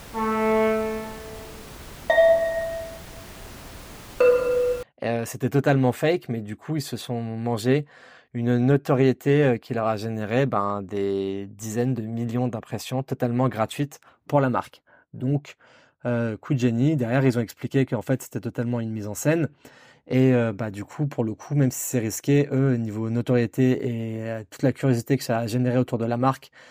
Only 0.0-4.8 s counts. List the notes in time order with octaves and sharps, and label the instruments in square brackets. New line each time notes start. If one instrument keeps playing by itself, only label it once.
[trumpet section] A3
[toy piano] E5
B4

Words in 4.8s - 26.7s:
C'était totalement fake mais du coup ils se sont mangés une notoriété qui leur a généré ben des dizaines de millions d'impressions totalement gratuites pour la marque. Donc coup de génie. Derrière ils ont expliqué qu'en fait c'était totalement une mise en scène et euh, bah du coup, pour le coup, même si c'est risqué, eux, niveau notoriété et euh, toute la curiosité que ça a généré autour de la marque,